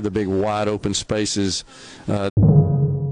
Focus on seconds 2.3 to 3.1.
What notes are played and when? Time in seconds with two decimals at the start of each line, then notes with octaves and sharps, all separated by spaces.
2.37 F#2
2.43 D3
2.48 C#3